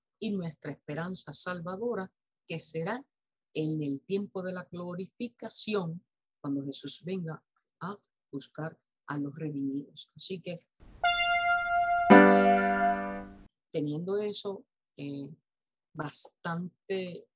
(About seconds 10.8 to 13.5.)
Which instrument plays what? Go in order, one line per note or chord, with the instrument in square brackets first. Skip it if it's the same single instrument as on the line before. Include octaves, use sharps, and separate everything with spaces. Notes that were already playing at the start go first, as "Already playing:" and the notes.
[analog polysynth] F5
[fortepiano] G3 B3 D4